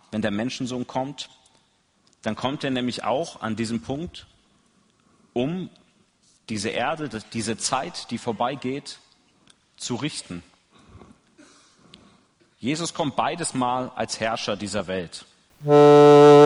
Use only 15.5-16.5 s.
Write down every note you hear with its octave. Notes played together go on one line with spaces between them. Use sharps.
D3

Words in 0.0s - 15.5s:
Wenn der Menschensohn kommt, dann kommt er nämlich auch an diesem Punkt, um diese Erde, diese Zeit, die vorbeigeht, zu richten. Jesus kommt beides Mal als Herrscher dieser Welt.